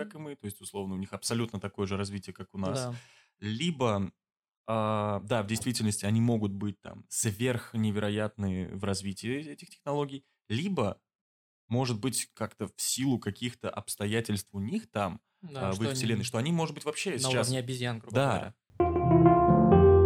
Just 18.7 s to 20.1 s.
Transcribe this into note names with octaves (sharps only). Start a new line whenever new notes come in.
E2 F4
F4
C3 E3
E4
D2 F4
D3 F3 A3
F2 G4